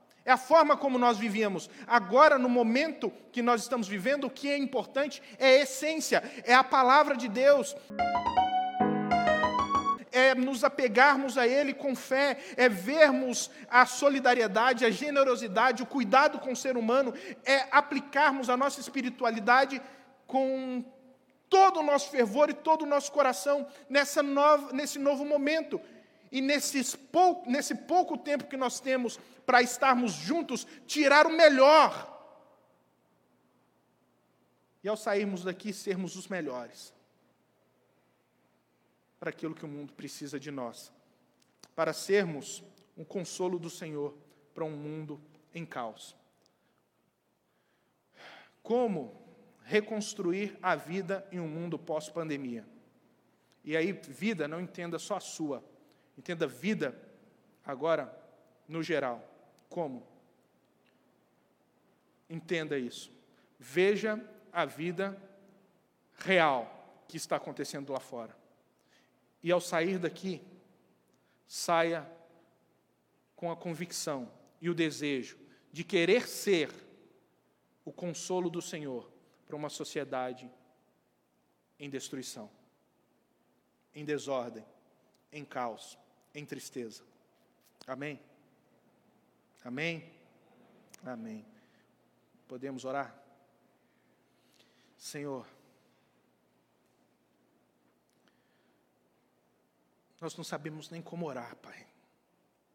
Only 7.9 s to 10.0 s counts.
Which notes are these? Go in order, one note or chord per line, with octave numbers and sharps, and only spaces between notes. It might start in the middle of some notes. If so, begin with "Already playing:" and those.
Already playing: G#3 C#4
F5
B5
A#5
F#5
D#3 G#3 B3
F5
D#5
B5
C#6
C#6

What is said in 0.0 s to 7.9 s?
É a forma como nós vivíamos. Agora, no momento que nós estamos vivendo, o que é importante é a essência, é a palavra de Deus,